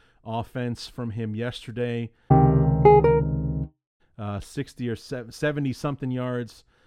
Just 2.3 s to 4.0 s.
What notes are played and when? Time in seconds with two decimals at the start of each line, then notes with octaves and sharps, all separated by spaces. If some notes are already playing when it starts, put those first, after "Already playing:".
Already playing: C#2 C3 D#3 G4
2.85 G#4
3.04 A#4